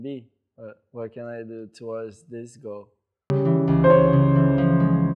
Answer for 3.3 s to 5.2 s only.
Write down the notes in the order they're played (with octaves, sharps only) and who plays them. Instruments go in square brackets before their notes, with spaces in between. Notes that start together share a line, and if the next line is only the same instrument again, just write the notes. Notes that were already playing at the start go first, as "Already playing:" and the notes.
Already playing: [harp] C#3 G3
E3
C#2
[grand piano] C5
[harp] C#2 [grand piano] C#5
[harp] C#3
E3
F3
G#3